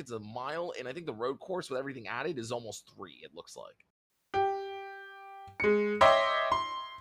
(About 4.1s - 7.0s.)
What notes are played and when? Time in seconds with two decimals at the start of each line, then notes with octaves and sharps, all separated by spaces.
4.34 G4
5.60 G#3 C#7
6.01 C#5 D#5 E5 G5 C6 D6
6.52 C6